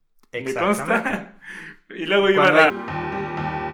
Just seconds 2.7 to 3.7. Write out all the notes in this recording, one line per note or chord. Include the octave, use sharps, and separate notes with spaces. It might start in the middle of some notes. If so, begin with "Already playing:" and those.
Already playing: A#2 G3
D#2
G3
D#2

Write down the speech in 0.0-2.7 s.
me Exactamente. Y luego iban Cuando hay a...